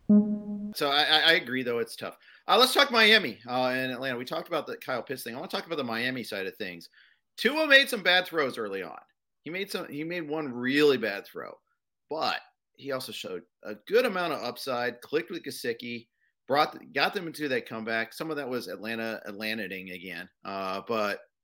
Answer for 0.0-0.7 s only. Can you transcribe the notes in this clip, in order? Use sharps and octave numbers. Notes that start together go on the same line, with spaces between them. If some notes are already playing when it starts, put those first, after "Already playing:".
G#3